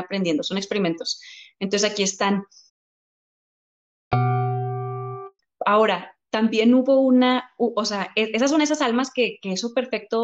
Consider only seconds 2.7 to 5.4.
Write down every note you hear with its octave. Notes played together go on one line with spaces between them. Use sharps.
B2 G4 F#5 F6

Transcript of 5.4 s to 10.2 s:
Ahora, también hubo una, o sea, e, esas son esas almas que, que eso perfecto,